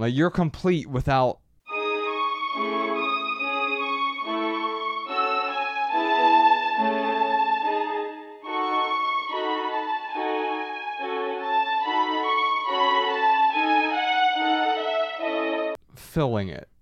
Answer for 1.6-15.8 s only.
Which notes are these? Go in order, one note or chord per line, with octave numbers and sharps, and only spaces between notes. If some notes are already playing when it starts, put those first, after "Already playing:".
D#4 G#4 D#6
C#6
A3 C#4 E4 G#4
D#6
C#4 G#4 D#6
C#6
A3 E4 A4 C#6
C#4 F#4 A4 E6
G#5
B3 E4 G#4 A5
A3 C#4 G#4 A5
D#4 G#4
D#4 F#4 A4 C#6
D#4 F#4 A4 B5
A5
D#4 F#4 A4 G#5
C#4 F#4 A4
A5
D#4 F#4 A4 B5
C#6
C#4 F#4 A4 B5
A5
D#4 A4 G#5
F#5
D#4 A4 F#5
E5
C#4 E4 A4 D#5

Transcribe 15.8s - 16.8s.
filling it.